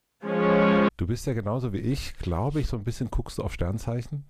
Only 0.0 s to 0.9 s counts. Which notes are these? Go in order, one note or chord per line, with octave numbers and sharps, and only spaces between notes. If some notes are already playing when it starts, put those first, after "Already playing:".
F3 G#3 C#4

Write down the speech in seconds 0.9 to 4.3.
Du bist ja genauso wie ich, glaube ich, so ein bisschen guckst du auf Sternzeichen.